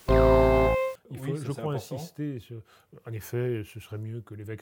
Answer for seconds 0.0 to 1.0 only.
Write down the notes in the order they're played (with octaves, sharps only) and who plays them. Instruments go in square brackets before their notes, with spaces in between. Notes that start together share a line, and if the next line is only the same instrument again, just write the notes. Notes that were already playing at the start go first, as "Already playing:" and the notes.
[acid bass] A1 [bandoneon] C3 [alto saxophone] C5